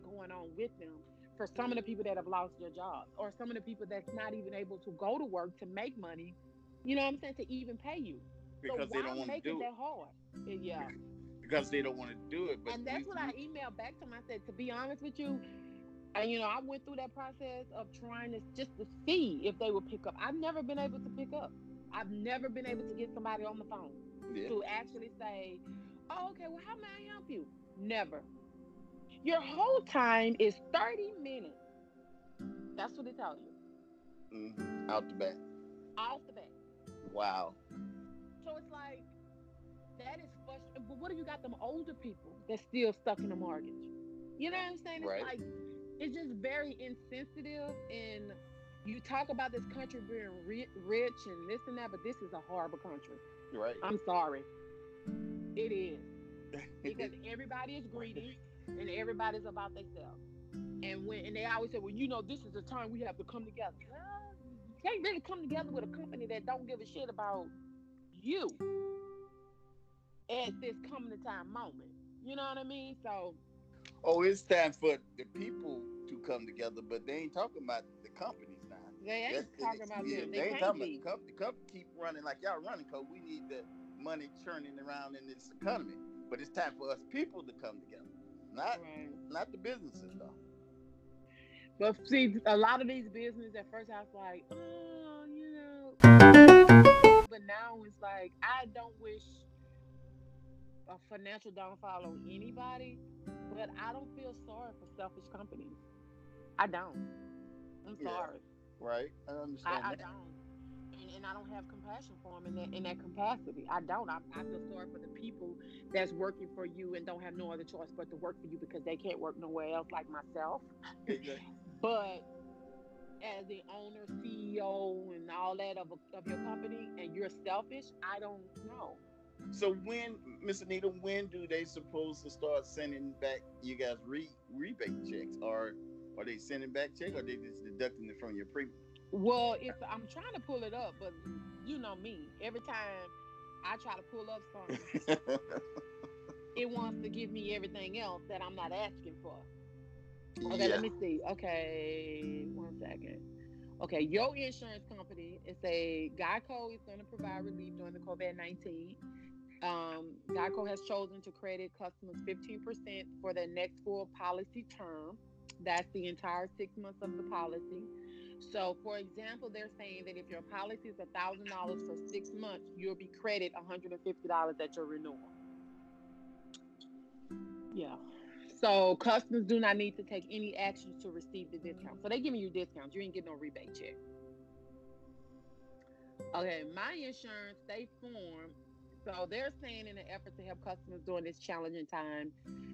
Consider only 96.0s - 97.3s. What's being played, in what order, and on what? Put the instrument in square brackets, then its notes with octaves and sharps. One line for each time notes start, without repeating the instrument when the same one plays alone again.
[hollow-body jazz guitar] A#2
G2
D4
F#4
A#2
C#5
A4